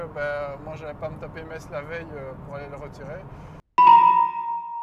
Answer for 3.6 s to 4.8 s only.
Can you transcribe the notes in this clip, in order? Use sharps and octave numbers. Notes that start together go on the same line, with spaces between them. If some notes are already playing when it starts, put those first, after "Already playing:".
B5
A#5